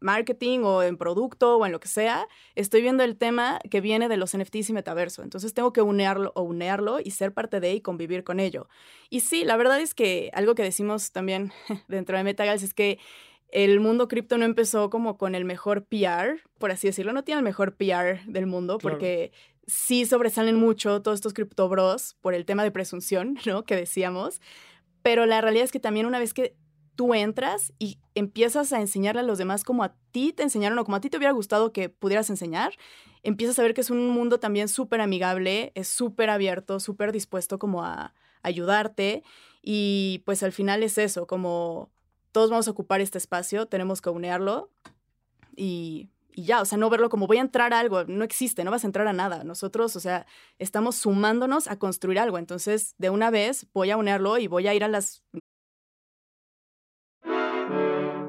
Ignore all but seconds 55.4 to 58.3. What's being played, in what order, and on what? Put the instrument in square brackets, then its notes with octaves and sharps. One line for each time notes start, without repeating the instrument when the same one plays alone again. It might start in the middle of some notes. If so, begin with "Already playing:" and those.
[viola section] C4 E4 F#4 A4 D#5 F5
D3 F#3